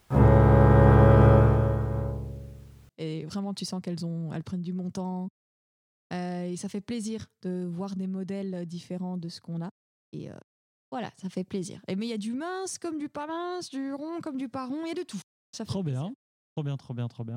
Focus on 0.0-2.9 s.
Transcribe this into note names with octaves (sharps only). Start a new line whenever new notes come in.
C#2 A2